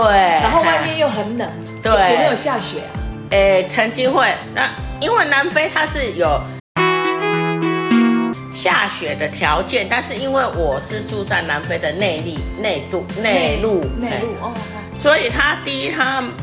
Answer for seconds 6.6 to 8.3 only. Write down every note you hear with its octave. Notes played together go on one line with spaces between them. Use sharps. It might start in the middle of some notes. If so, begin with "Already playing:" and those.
E3 F#4
E4
G#4
E3
E4 F#4
A#3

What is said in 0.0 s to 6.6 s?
然后外面又很冷。对。有没有下雪啊？哎，曾经会。那因为南非它是有。